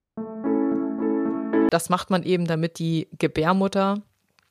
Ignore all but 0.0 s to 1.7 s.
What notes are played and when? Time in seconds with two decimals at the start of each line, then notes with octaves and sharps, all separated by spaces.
0.17 A3
0.44 C#4 E4 A4
0.72 A3
0.98 C#4 E4 A4
1.25 A3
1.53 C#4 E4 A4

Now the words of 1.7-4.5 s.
Das macht man eben, damit die Gebärmutter